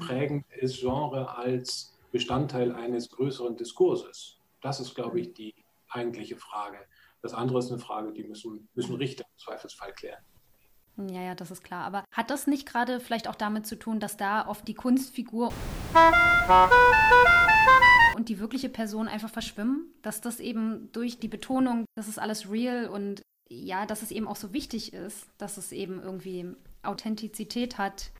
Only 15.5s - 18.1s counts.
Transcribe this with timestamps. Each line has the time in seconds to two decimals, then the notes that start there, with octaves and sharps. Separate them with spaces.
15.95 E4
16.13 F5
16.48 F#3
16.71 B4
16.92 A5
17.11 B4
17.26 F5
17.48 A5
17.67 C5
17.81 B5
17.99 A#5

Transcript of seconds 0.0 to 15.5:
prägend ist Genre als Bestandteil eines größeren Diskurses? Das ist, glaube ich, die eigentliche Frage. Das andere ist eine Frage, die müssen, müssen Richter im Zweifelsfall klären. Ja, ja, das ist klar. Aber hat das nicht gerade vielleicht auch damit zu tun, dass da oft die Kunstfigur